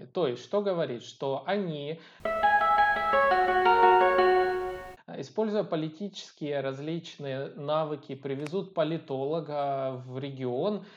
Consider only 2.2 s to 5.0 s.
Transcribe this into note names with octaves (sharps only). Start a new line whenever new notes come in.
E5
G#5
E5
G#5
E5
C#5
F#4
F#4
A#4
F#4
C#5
F#4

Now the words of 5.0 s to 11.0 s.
используя политические различные навыки, привезут политолога в регион.